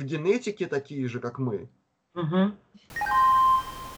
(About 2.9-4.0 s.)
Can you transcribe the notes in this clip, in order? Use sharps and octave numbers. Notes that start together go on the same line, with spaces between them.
A#6
G#5
G6
C6